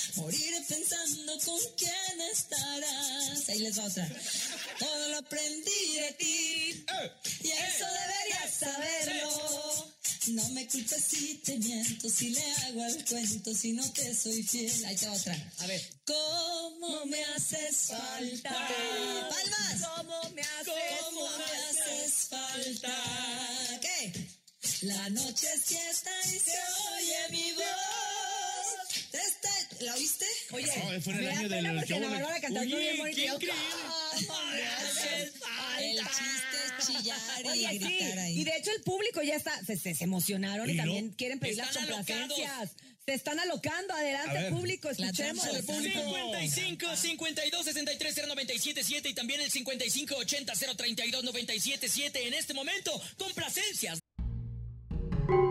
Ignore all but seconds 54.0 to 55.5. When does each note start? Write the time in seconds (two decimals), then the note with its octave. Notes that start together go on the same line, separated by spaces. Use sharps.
54.19 A#1
54.91 D2 D#3
55.12 C#3 C#4
55.29 F#4 G4 G5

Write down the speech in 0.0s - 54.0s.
moriré pensando con quién estarás. Ahí les va otra. Todo lo aprendí de ti. Y eso deberías saberlo. No me culpes si te miento, si le hago al cuento, si no te soy fiel. Ahí otra. A ver. ¿Cómo me haces falta? ¡Palmas! La noche es fiesta y se oye mi voz. Esta- ¿La oíste? Oye, No, fue en el año del porque Ana bien bonito. qué increíble. ¿Cómo me haces El chiste es chillar y Oye, sí, gritar ahí. y de hecho el público ya está, se, se- se emocionaron y, ¿Y no? también quieren pedir las complacencias. Se están alocando, adelante ver. público, escuchemos. del público. 55 52 63 0977 y también el 55 80 032 977 en este momento complacencias